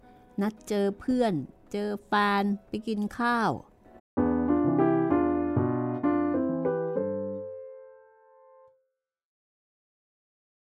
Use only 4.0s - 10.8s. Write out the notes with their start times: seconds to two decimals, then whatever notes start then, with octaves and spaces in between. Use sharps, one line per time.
4.17 E2 B3 D4
4.48 D4 F4
4.64 C3 E3
4.79 E4 G4
5.10 E2 D4 F4
5.56 B2
6.03 F2 D4 F4
6.34 C4 E4
6.49 E3
6.65 G4 B4
6.95 G2 A4 C5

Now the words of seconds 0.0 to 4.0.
นัดเจอเพื่อนเจอแฟนไปกินข้าว